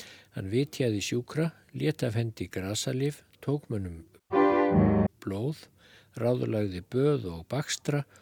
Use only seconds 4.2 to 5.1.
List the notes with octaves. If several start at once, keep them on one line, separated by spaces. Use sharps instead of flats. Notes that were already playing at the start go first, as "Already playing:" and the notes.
D4 F4 G4 B4
D#2 G#2 D#3 F#3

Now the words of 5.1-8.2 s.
blóð, ráðulagði böð og bakstra